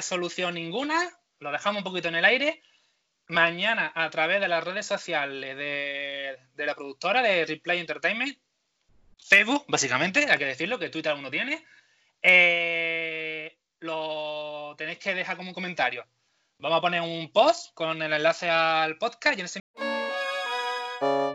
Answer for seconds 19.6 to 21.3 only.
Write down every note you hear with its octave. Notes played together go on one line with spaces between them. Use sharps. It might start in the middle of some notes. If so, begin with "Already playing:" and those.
A#3 D4 C#5
F#5 D#6 G#6
B4
C#3 D5